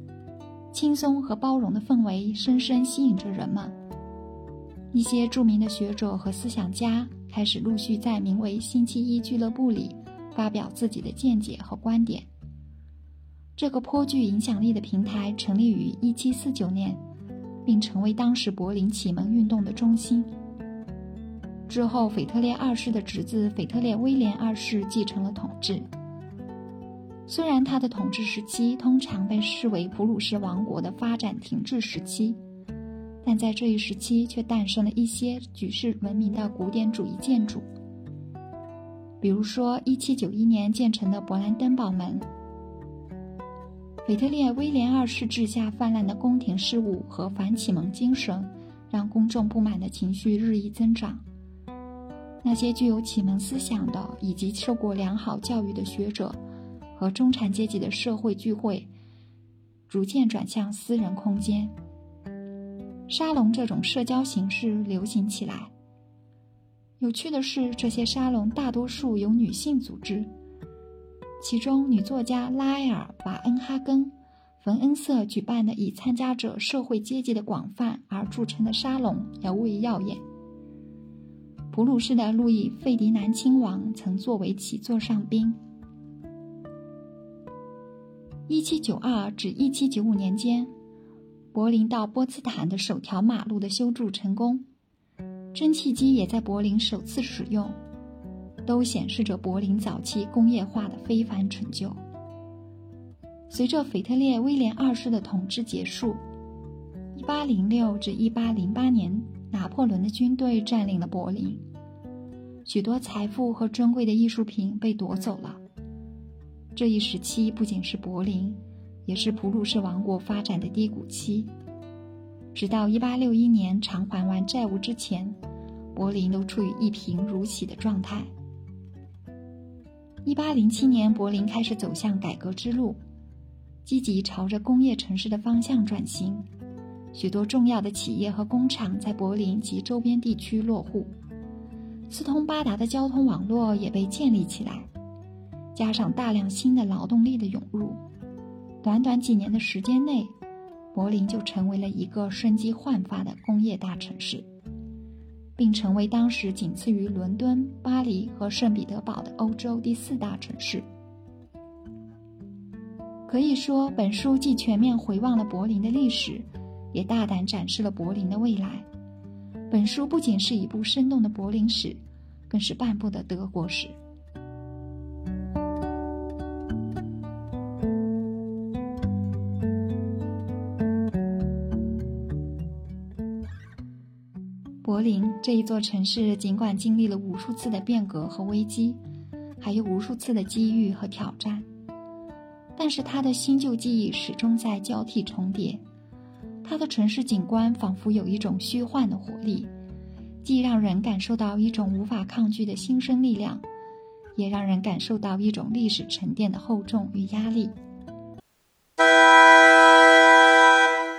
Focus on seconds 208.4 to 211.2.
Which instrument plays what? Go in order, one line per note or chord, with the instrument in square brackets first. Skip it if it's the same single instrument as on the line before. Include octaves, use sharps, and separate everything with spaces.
[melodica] E4 B4 E5 G5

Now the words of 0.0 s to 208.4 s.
轻松和包容的氛围深深吸引着人们。一些著名的学者和思想家开始陆续在名为“星期一俱乐部”里发表自己的见解和观点。这个颇具影响力的平台成立于1749年，并成为当时柏林启蒙运动的中心。之后，腓特烈二世的侄子腓特烈威廉二世继承了统治。虽然他的统治时期通常被视为普鲁士王国的发展停滞时期，但在这一时期却诞生了一些举世闻名的古典主义建筑，比如说1791年建成的勃兰登堡门。腓特烈威廉二世治下泛滥的宫廷事务和反启蒙精神，让公众不满的情绪日益增长。那些具有启蒙思想的以及受过良好教育的学者和中产阶级的社会聚会，逐渐转向私人空间。沙龙这种社交形式流行起来。有趣的是，这些沙龙大多数由女性组织。其中，女作家拉埃尔·瓦恩哈根、冯恩瑟举办的以参加者社会阶级的广泛而著称的沙龙尤为耀眼。普鲁士的路易·费迪南亲王曾作为其座上宾。1792至1795年间，柏林到波茨坦的首条马路的修筑成功，蒸汽机也在柏林首次使用。都显示着柏林早期工业化的非凡成就。随着腓特烈威廉二世的统治结束，1806至1808年，拿破仑的军队占领了柏林，许多财富和珍贵的艺术品被夺走了。这一时期不仅是柏林，也是普鲁士王国发展的低谷期。直到1861年偿还完债务之前，柏林都处于一贫如洗的状态。一八零七年，柏林开始走向改革之路，积极朝着工业城市的方向转型，许多重要的企业和工厂在柏林及周边地区落户，四通八达的交通网络也被建立起来，加上大量新的劳动力的涌入，短短几年的时间内，柏林就成为了一个生机焕发的工业大城市，并成为当时仅次于伦敦、巴黎和圣彼得堡的欧洲第四大城市。可以说，本书既全面回望了柏林的历史。也大胆展示了柏林的未来。本书不仅是一部生动的柏林史，更是半部的德国史。柏林这一座城市，尽管经历了无数次的变革和危机，还有无数次的机遇和挑战，但是它的新旧记忆始终在交替重叠。它的城市景观仿佛有一种虚幻的活力，既让人感受到一种无法抗拒的新生力量，也让人感受到一种历史沉淀的厚重与压力。